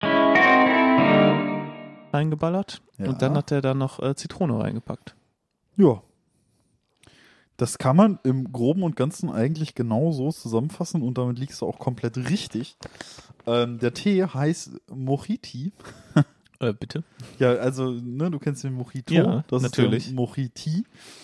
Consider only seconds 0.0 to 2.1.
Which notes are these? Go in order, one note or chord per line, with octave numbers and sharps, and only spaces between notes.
G#3 C#4 E4
C4 D#4 F#4 A#4
C4 E4 A4
D3 G3 A#3 D#4